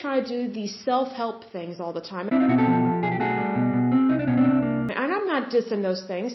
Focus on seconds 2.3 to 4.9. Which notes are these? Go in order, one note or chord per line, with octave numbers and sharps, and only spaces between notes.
C4 D4 E4
D#4 F4
B2 E4 F#4
G4 A4
F3
F3
B1 G#4
G4
A3 F#4 G#4
G3
B2
B2
C4
C2 D#4
D4
B2 C#4
C4 D4
C2
A#3